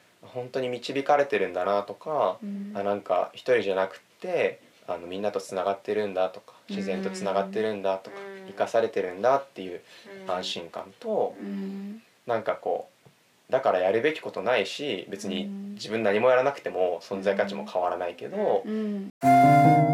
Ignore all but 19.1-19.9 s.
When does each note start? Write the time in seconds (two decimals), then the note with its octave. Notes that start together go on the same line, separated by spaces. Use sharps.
19.23 C3 F5
19.43 D3
19.65 D#3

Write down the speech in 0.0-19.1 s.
本当に導かれてるんだなとかうん。あなんか一人じゃなくってあのみんなとつながってるんだとか自然とつながってるんだとかうん。生かされてるんだっていう安心感とうん。なんかこうだからやるべきことないし別に自分何もやらなくても存在価値も変わらないけどうん。